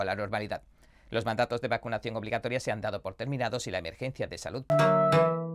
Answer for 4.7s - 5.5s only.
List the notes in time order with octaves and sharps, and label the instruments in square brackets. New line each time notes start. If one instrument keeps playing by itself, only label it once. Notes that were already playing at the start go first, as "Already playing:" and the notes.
Already playing: [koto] D3 [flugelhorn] E5
[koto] F#3 A#3
E3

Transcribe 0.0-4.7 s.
a la normalidad. Los mandatos de vacunación obligatoria se han dado por terminados y la emergencia de salud